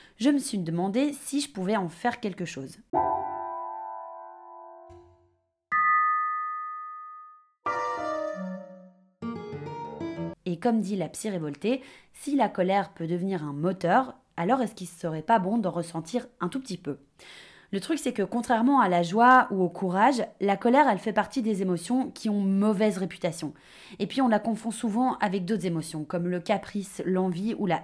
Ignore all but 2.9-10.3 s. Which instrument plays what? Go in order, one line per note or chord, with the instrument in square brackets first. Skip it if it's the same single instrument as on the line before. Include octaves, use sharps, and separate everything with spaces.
[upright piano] F4 E5 F#5 G5 A5 B5
[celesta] D#6 A6 B6
[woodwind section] F4 B4 A#5 [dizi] D5 [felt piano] D6 F6 B6
[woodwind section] D#4 D#5 [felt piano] F5
[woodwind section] F#3
[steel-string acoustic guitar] A#3
G#4
D3
A#4
D2
E4
E2